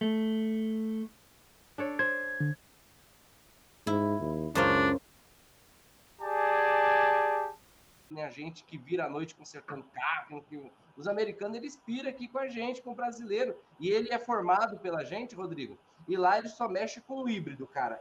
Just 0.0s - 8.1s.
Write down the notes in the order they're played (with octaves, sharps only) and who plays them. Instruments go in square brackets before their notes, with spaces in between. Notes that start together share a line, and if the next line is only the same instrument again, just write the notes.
[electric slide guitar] A3
[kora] D4 A4 C#5
[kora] C5 [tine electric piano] G#6
[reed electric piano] D3
[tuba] G#2 [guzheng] E4
[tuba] D#2
[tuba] C#2 [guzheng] F#2 C5 F5 [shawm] D4
[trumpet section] G4 G#4 D5 G#5 A5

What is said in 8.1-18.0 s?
nem a gente que vira à noite consertando carro. Que... Os americanos, eles piram aqui com a gente, com o brasileiro. E ele é formado pela gente, Rodrigo, e lá ele só mexe com o híbrido, cara.